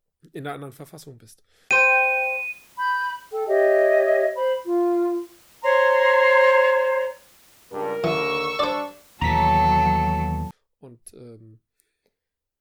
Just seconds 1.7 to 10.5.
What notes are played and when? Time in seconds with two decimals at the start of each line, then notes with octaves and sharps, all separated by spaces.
1.71 C5 G5 D#7
2.79 B5 G6
3.31 A4 G5
3.48 G4 C#5 D#5 E5
4.35 C5 B5
4.64 F4
5.64 C5 C#5 A#5 C6
7.72 C#2 G2 A#4
8.04 D#2 D3 E3 C#6 E6
8.59 G2 D4 C5 D5
9.21 D#2 B2 E3 F#3 A4 A#5 B6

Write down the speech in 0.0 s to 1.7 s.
einer anderen Verfassung bist.